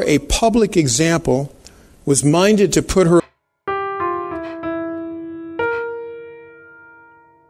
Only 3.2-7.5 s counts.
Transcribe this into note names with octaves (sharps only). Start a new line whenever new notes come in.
G4
F4
E4
E4
A#4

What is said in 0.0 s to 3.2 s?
a public example, was minded to put her